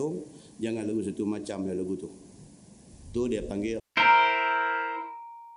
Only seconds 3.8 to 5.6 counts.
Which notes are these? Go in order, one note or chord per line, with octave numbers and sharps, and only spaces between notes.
E4 A#4 C5 A#5 D7